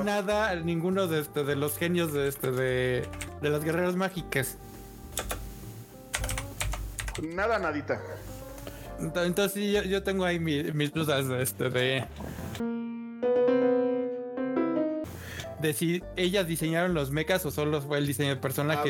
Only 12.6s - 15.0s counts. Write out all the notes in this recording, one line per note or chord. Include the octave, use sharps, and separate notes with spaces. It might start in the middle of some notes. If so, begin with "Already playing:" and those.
Already playing: A#3
B3
B3
C4
B3
C4
E4
D#4